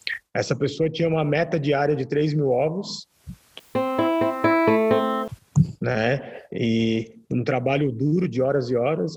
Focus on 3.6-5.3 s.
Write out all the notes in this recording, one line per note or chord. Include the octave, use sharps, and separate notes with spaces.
C4
E4
C4
E4
A3
C4